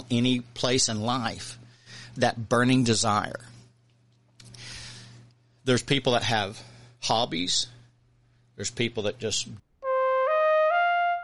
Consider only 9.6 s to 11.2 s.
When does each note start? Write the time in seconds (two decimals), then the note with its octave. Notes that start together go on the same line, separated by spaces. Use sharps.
9.85 C5
10.27 D#5
10.71 F5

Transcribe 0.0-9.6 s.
in any place in life. That burning desire. There's people that have hobbies. There's people that just